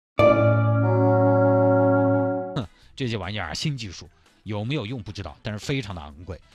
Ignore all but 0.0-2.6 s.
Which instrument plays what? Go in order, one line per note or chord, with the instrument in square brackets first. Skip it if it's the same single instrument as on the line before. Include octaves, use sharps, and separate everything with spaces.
[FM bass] A2 [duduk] C#4 [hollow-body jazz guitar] D5
[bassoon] F#3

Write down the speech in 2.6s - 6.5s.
这些玩意儿新技术有没有用不知道，但是非常的昂贵。